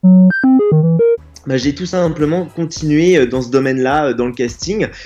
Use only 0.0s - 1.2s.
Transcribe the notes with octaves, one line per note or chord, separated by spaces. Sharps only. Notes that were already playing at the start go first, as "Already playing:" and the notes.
F#3
G6
C4
G#4
D#3
E3
A#4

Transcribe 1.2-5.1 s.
bah, j'ai tout simplement continué euh, dans ce domaine-là, euh, dans le casting,